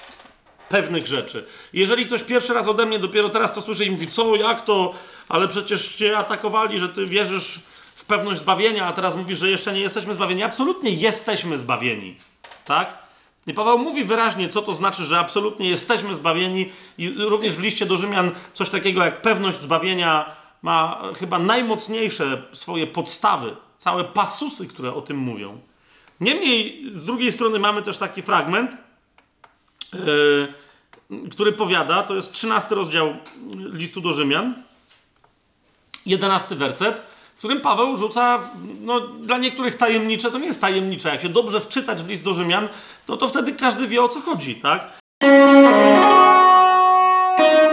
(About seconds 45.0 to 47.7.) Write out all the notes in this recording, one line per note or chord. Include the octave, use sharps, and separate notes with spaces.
C#4
C#4
B3
G#3
F#4
G#4
F#4
D#4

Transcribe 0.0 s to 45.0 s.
pewnych rzeczy. Jeżeli ktoś pierwszy raz ode mnie dopiero teraz to słyszy i mówi, co, jak to, ale przecież cię atakowali, że ty wierzysz pewność zbawienia, a teraz mówisz, że jeszcze nie jesteśmy zbawieni. Absolutnie jesteśmy zbawieni. Tak? I Paweł mówi wyraźnie, co to znaczy, że absolutnie jesteśmy zbawieni. I również w liście do Rzymian coś takiego jak pewność zbawienia ma chyba najmocniejsze swoje podstawy, całe pasusy, które o tym mówią. Niemniej, z drugiej strony mamy też taki fragment, yy, który powiada, to jest 13 rozdział listu do Rzymian, 11 werset, w którym Paweł rzuca, no dla niektórych tajemnicze, to nie jest tajemnicze, jak się dobrze wczytać w list do Rzymian, no to wtedy każdy wie o co chodzi, tak?